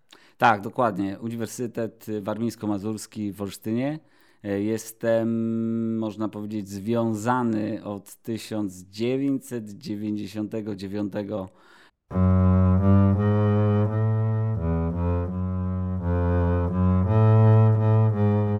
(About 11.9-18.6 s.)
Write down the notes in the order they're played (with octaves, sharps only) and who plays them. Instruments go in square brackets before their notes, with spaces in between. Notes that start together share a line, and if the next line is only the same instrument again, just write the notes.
[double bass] F#2
G2
G#2
A2
E2
F2
F#2
F2
F#2
A2
A2
G#2